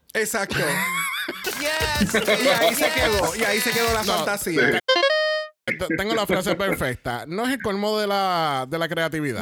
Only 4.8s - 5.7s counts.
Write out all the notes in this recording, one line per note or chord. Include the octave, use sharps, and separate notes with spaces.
C5
F4
C#5
D#5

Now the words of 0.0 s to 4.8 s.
Exacto. Yes. y ahí se quedó. Y ahí se quedó la No, fantasía.